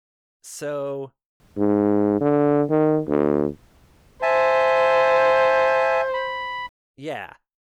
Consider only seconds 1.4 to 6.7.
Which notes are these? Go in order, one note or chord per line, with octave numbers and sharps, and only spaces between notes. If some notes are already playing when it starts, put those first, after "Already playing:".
G#2
D3
D#3
D2
C5 E5 G#5 A5
B5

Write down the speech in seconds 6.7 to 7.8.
yeah,